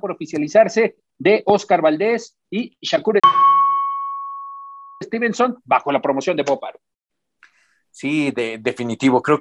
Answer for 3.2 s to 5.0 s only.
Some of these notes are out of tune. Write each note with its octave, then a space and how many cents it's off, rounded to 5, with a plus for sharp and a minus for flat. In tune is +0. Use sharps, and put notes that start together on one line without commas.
C#6 -5